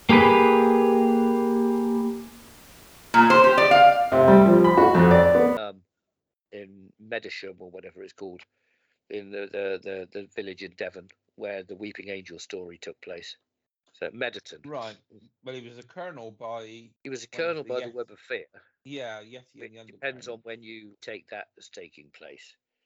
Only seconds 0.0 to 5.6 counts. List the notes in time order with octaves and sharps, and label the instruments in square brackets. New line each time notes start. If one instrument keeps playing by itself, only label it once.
[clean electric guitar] A#3 G4 G#4 B4
[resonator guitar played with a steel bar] A#2
C5
G4
D5
F5
[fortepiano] C3
G3
F3
B5
F#4
F2
D5
B3